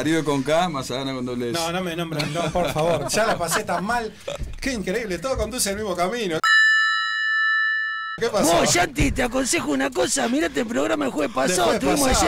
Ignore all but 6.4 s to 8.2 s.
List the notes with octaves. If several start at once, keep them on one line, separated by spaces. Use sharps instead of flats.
E6 A6 A#6